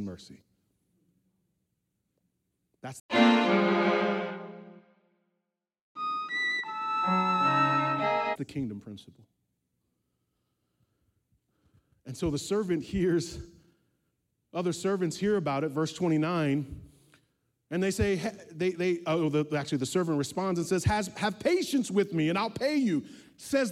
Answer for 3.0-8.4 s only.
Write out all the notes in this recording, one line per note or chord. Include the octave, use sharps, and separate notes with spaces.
A3 A#3 C4 D4 F4
F3 G3 G#3
D#6
B6
A5 E6
F#3
C#3 D#4
A#3 G#4 D#5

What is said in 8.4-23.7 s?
the kingdom principle. And so the servant hears, other servants hear about it, verse 29, and they say, they, they oh, the, actually, the servant responds and says, Has, Have patience with me and I'll pay you. Says